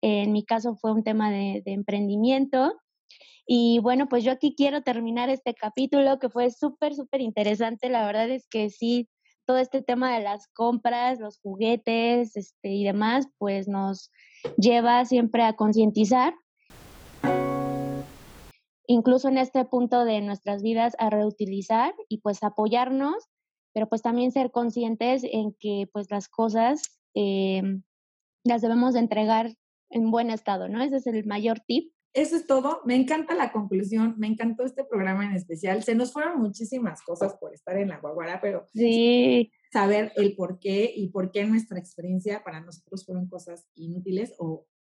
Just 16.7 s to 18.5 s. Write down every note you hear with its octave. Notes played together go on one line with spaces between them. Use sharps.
C#3 B3 C#4 F#4